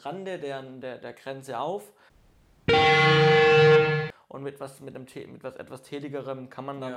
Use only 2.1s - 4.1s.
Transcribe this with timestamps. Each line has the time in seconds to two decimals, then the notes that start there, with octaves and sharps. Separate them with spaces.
2.69 A#4 G5